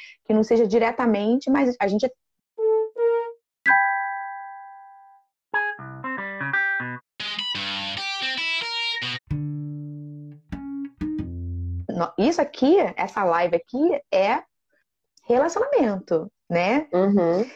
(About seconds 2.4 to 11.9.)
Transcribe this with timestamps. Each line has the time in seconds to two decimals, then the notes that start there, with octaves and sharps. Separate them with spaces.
2.59 A4
2.97 A#4
3.66 G5 B5 G6 G#6 B6
5.54 G#4
5.79 C2
6.04 C4
6.18 G3
6.40 C#3
6.53 G4
6.80 B2
7.21 G#3
7.39 B5
7.55 G2
7.97 G4
8.22 C4
8.38 E4
8.62 A#4
9.03 B2
9.31 D3
10.52 C#4
11.01 D#4
11.18 F2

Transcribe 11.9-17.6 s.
Isso aqui, essa live aqui, é relacionamento, né? Uhum.